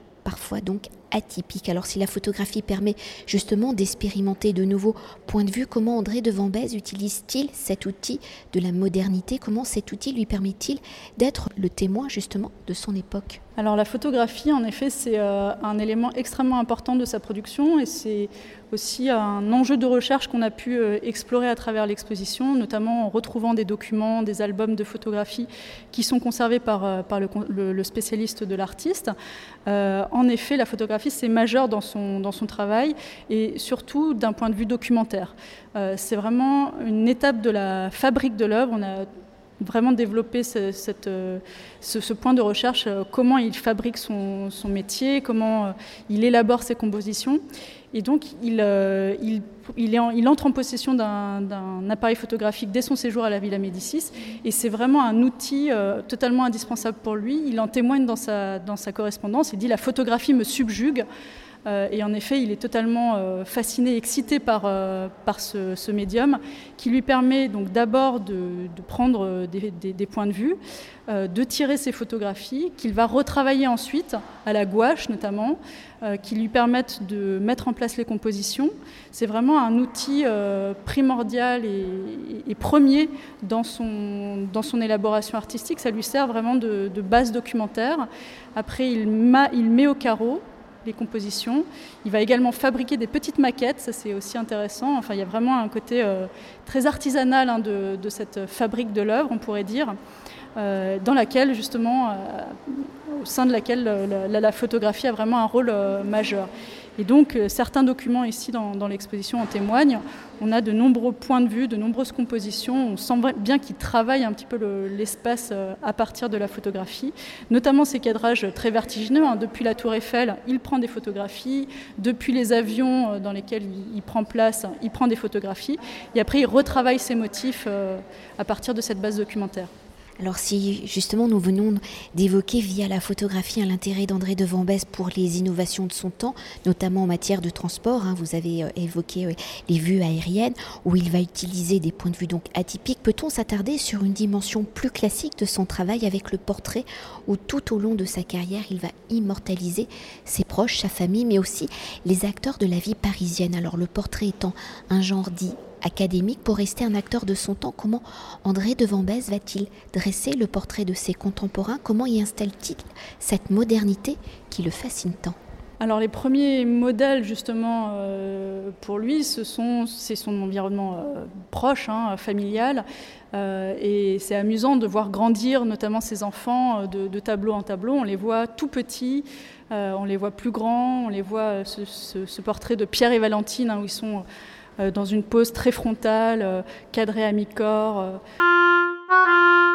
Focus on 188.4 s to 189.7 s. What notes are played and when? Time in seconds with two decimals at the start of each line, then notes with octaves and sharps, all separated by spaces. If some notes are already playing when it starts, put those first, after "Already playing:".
Already playing: F4
189.10 F#4
189.26 F4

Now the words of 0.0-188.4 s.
parfois donc atypique. Alors si la photographie permet justement d'expérimenter de nouveaux points de vue, comment André de Vambèze utilise-t-il cet outil de la modernité? Comment cet outil lui permet-il d'être le témoin justement de son époque? Alors la photographie, en effet, c'est euh, un élément extrêmement important de sa production et c'est aussi un enjeu de recherche qu'on a pu euh, explorer à travers l'exposition, notamment en retrouvant des documents, des albums de photographie qui sont conservés par, euh, le, spécialiste de l'artiste. en effet, la photographie, c'est majeur dans son, travail et surtout d'un point de vue documentaire. c'est vraiment une étape de la fabrique de l'œuvre. Vraiment développer euh, ce, point de recherche, euh, comment il fabrique son, métier, comment euh, il élabore ses compositions. Et donc, il entre en possession d'un appareil photographique dès son séjour à la Villa Médicis. Et c'est vraiment un outil totalement indispensable pour lui. Il en témoigne dans sa, dans sa correspondance. Il dit La photographie me subjugue. Euh, et en effet, il est totalement euh, fasciné, excité par, euh, par ce, médium qui lui permet donc d'abord de, prendre des, points de vue, de tirer ses photographies, qu'il va retravailler ensuite à la gouache notamment, qui lui permettent de mettre en place les compositions. C'est vraiment un outil primordial et, premier dans son, dans son élaboration artistique. Ça lui sert vraiment de, base documentaire. Après, il, il met au carreau les compositions. Il va également fabriquer des petites maquettes, ça c'est aussi intéressant. Enfin, il y a vraiment un côté euh, très artisanal hein, de, cette fabrique de l'œuvre, on pourrait dire, dans laquelle justement, euh, au sein de laquelle la, photographie a vraiment un rôle majeur. Et donc, euh, certains documents ici dans, l'exposition en témoignent. On a de nombreux points de vue, de nombreuses compositions. On sent bien qu'il travaille un petit peu l'espace euh, à partir de la photographie, notamment ces cadrages très vertigineux. Hein. Depuis la Tour Eiffel, il prend des photographies. Depuis les avions euh, dans lesquels il, prend place, il prend des photographies. Et après, il retravaille ses motifs à partir de cette base documentaire. Alors si justement nous venons d'évoquer via la photographie l'intérêt d'André de Vambès pour les innovations de son temps, notamment en matière de transport, hein, vous avez euh, évoqué euh, les vues aériennes où il va utiliser des points de vue donc atypiques, peut-on s'attarder sur une dimension plus classique de son travail avec le portrait où tout au long de sa carrière il va immortaliser ses proches, sa famille, mais aussi les acteurs de la vie parisienne? Alors le portrait étant un genre dit académique pour rester un acteur de son temps. Comment André de va-t-il dresser le portrait de ses contemporains? Comment y installe-t-il cette modernité qui le fascine tant? Alors les premiers modèles justement euh, pour lui, ce sont c'est son environnement euh, proche, hein, familial, euh, et c'est amusant de voir grandir notamment ses enfants de, tableau en tableau. On les voit tout petits, on les voit plus grands, on les voit ce, portrait de Pierre et Valentine hein, où ils sont dans une pose très frontale, cadrée à mi-corps